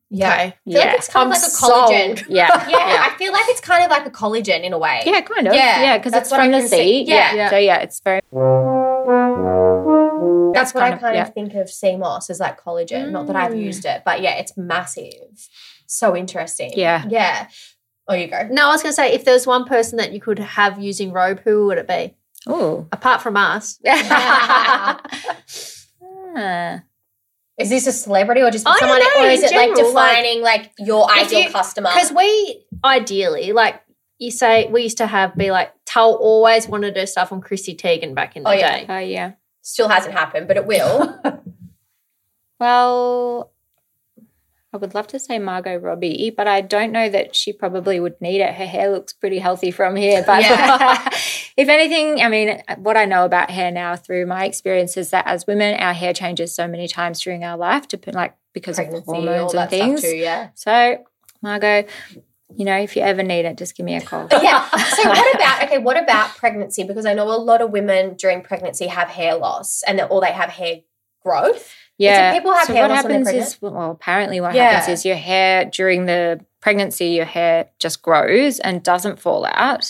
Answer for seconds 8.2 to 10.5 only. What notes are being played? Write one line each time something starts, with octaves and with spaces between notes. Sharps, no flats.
C3
C4
B3
F#2
D#4
F3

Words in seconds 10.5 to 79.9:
That's it's what I kind kind of, of think of sea moss as like collagen. Not that I've Mm. used it, but yeah, it's massive. So interesting. Yeah. Yeah. Oh, you go. No, I was going to say, if there's one person that you could have using robe, who would it be? Yeah. Oh. Apart from us. Ah. Is this a celebrity or just I don't someone, know, or is in it like general, like- defining like, your If ideal you- customer? Because we ideally, like you say, we used to have be like, Tull always wanted her stuff on Chrissy Teigen back in the Oh, yeah. day. Oh yeah. Still hasn't happened, but it will. Well, I would love to say Margot Robbie, but I don't know that she probably would need it. Her hair looks pretty healthy from here. But Yeah. if anything, I mean, what I know about hair now through my experience is that as women, our hair changes so many times during our life, to like because Pregnancy, of hormones and things. too, yeah. So, Margot, you know, if you ever need it, just give me a call. yeah. So what about okay? What about pregnancy? Because I know a lot of women during pregnancy have hair loss, and that or they have hair growth. Yeah. people have so hair what loss happens is, well, apparently what Yeah. happens is your hair during the pregnancy, your hair just grows and doesn't fall out.